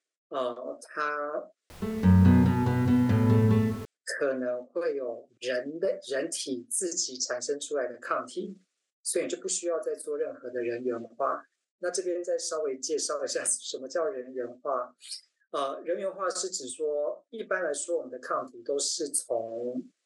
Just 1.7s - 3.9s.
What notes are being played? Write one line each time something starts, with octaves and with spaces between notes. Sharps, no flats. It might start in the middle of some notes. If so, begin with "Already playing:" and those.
A3
F#2
B2
B2
B2
B2
A2
A3
A3